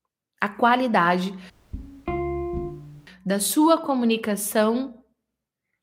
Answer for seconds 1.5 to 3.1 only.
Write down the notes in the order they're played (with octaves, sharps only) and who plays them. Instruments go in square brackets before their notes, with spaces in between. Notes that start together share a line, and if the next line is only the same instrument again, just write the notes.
[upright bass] C#4
[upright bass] C#2 [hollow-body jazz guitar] F4
[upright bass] D3 D4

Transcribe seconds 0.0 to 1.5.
a qualidade